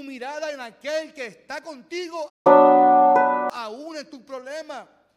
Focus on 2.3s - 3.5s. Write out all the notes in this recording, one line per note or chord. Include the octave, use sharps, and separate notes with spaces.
F#3 B3 D4 E5
B4